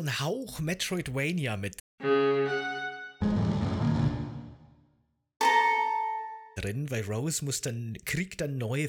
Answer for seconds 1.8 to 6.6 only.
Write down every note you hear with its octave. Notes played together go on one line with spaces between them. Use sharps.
C#3
F#5
E1 F2 G#3
F2 A2 E3 G3
D2
C#2 F#2 A2
A#2 D#3 A#3
F1 D2 A#2 D3
A4 A5 A#5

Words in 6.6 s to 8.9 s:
drin, weil Rose muss dann, kriegt dann neue